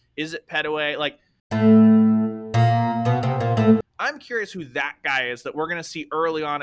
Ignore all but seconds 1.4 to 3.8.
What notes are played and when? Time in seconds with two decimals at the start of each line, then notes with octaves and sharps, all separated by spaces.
1.51 A2 A3
2.54 A#2 A#3
3.05 B2 B3
3.23 C3 C4
3.40 A#2 A#3
3.57 A2 A3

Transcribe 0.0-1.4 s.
Is it Pettaway? Like,